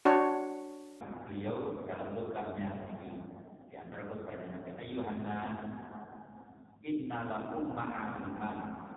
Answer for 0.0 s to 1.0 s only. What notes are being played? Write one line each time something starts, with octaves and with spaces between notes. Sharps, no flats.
D4 F#4 C#5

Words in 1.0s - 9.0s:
beliau dalam khutbahnya ini. Di antara khutbahnya Nabi ayuhan nas inna lakum ma'aliman